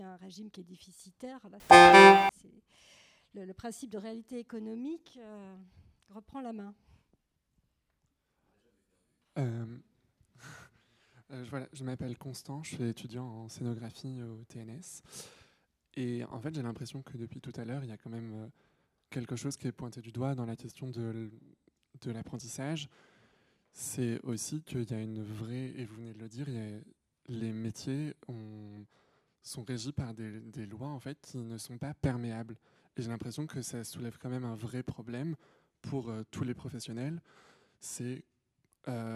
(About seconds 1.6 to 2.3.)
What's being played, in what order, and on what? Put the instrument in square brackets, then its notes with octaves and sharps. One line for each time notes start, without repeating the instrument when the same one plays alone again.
[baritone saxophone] F3 [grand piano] G5
[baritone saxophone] G3